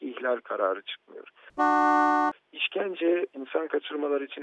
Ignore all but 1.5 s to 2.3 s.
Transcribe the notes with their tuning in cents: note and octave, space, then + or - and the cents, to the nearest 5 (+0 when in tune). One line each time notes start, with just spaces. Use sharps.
D4 +25 F#4 +0